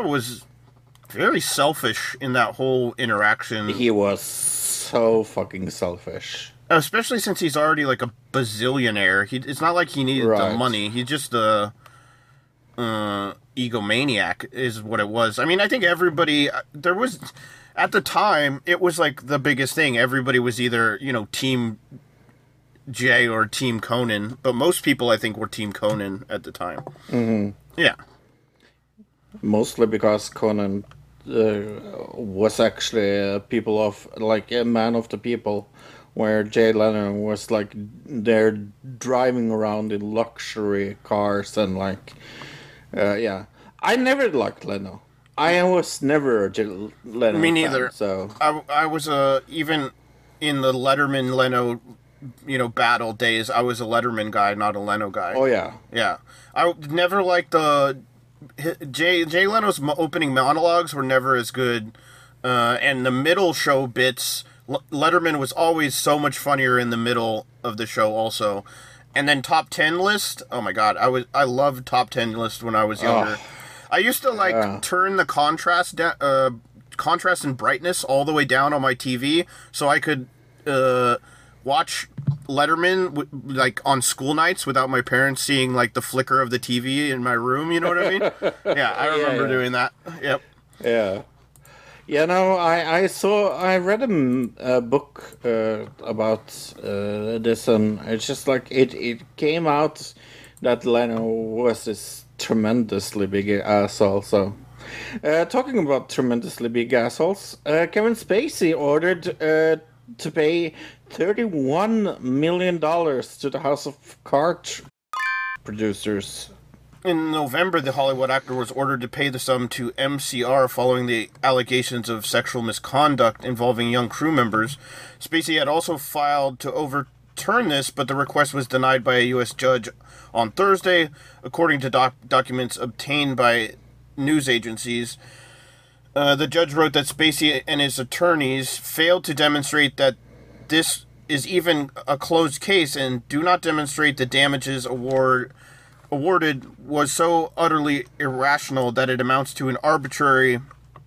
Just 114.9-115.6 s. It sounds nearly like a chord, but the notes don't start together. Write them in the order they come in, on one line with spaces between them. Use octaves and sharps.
D#6 C6 A6 D7 G6